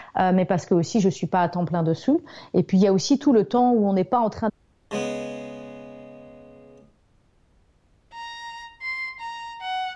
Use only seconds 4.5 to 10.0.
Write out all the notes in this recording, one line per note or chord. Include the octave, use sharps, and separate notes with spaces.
C#3 G#3 B3
A#5
C6
A#5
F#5